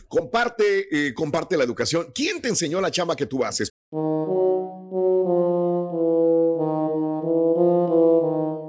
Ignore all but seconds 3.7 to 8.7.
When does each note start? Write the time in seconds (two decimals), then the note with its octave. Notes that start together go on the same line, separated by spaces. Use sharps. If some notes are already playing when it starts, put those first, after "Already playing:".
3.93 D#3
4.27 F#3
4.92 F#3
5.25 F3
5.91 E3
6.57 D#3
6.89 D#3
7.23 E3
7.55 F3
7.88 E3
8.22 D#3